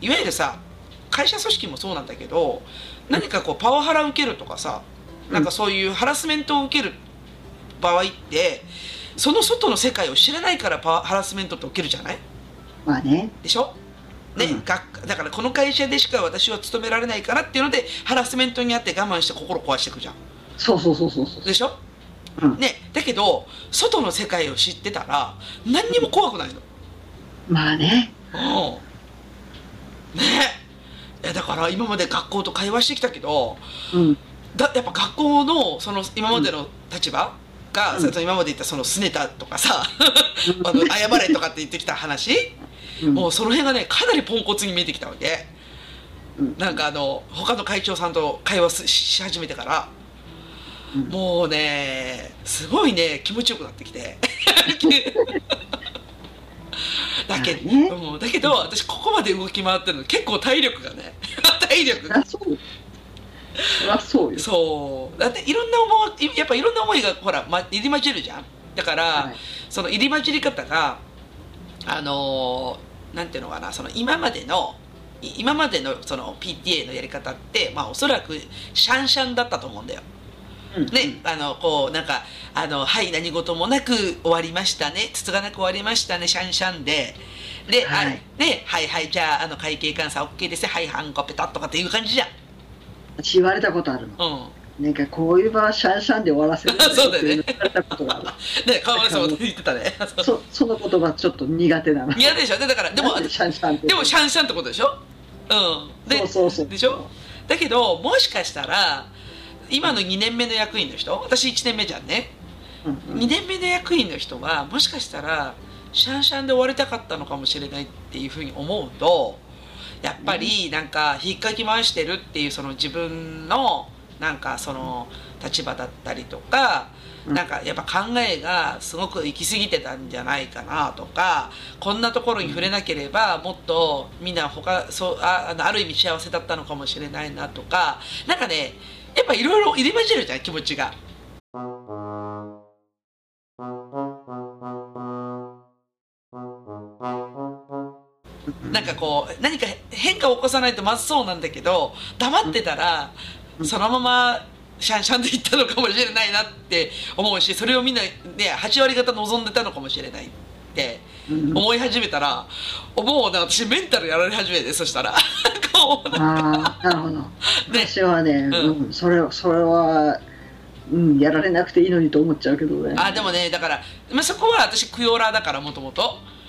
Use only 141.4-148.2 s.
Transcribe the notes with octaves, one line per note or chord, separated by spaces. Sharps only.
B2
G#2
B2
C#3
B2
B2
B2
B2
G#2
B2
C#3
C#3